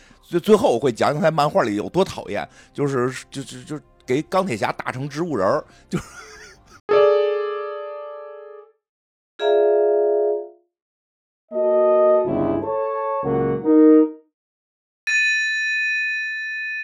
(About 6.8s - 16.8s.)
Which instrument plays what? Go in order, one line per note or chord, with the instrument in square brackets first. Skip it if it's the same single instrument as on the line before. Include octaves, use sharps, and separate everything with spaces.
[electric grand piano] G#4 A4 D5
[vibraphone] F4 G#4 D5 E5 F5 A#5
[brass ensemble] A#3 F#4 A4 D#5
G1 C#2 E4
A4 C#5 A5
C#2 A#2 F#3 A#3 A#4 F#5
D#4 A#4
[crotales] A6 D#7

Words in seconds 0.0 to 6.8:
所以最后我会讲讲在漫画里有多讨厌，就是就就就给钢铁侠打成植物人儿，就是